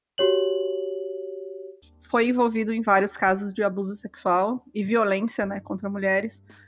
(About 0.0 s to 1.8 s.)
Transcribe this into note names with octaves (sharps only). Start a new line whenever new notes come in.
F#4 G4 C#5 F#7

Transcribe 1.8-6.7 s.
foi envolvido em vários casos de abuso sexual e violência, né, contra mulheres